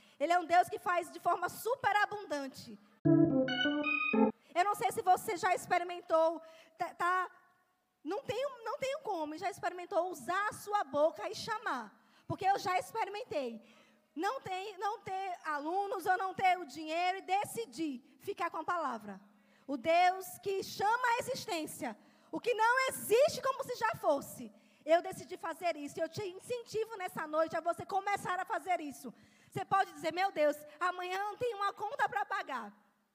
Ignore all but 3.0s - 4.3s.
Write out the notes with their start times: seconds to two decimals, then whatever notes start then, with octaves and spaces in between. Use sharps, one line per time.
3.05 D3 E4
3.30 C4
3.48 F#5 F#6
3.65 D4
3.84 D#6
4.13 A3 C4 G#4 A4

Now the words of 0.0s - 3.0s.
Ele é um Deus que faz de forma super abundante.